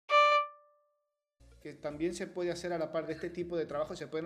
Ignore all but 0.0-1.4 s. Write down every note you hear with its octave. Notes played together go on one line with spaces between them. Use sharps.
D5